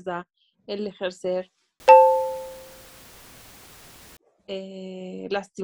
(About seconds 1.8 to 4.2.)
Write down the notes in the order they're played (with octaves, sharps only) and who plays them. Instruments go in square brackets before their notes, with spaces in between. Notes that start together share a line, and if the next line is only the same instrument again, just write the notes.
[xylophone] C5 A5